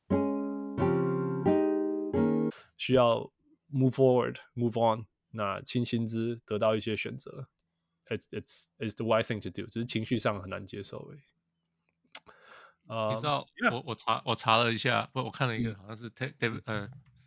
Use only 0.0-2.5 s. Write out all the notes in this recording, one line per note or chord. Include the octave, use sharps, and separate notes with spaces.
G#3 C#4 G#4
C#3 F3 C4 G4
G#3 D#4 G4
D#3 A#3 C#4 G#4